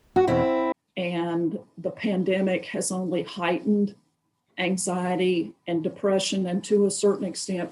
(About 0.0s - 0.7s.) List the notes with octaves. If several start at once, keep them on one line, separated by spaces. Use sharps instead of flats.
F#4
E2 B2 C4 E4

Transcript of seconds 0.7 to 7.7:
and the pandemic has only heightened anxiety and depression and to a certain extent